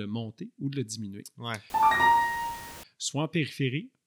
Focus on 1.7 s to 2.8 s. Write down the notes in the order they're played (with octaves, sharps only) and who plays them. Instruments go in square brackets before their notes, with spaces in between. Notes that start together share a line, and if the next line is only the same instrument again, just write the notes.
[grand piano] A5
D6
A#6
A#5